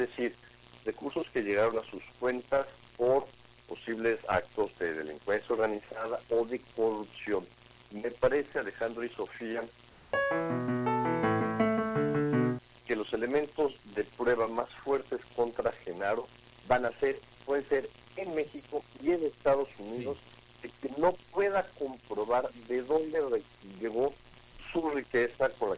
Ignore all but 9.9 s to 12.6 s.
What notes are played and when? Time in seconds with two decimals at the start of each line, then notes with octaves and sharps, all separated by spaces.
10.13 C#5
10.31 E3
10.50 B2
10.68 B2
10.86 A4
11.05 E3
11.23 A2
11.41 A2
11.60 A3
11.78 A3
11.96 D3
12.15 D3
12.33 B2